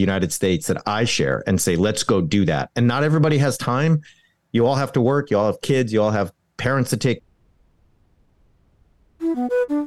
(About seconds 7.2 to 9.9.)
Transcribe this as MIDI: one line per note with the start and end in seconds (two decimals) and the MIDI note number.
9.21 9.35 64
9.36 9.46 59
9.50 9.62 71
9.69 9.79 62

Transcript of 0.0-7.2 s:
United States that I share and say, let's go do that. And not everybody has time. You all have to work, you all have kids, you all have parents to take